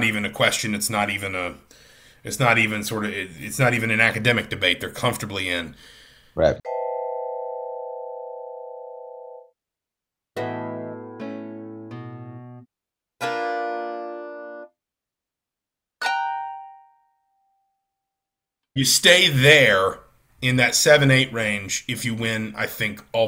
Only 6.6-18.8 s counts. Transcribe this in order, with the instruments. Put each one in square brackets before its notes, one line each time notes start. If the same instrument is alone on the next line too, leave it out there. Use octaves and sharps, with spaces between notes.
[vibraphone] B4 C5 D#5 E5 G5 A5
[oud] A2 B3 F#4 [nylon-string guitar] E3 D#5 E5
[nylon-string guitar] A3 C#4
B2
[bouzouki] A#3 D4 F4 B4
[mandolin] G5 A5 A#5 F#6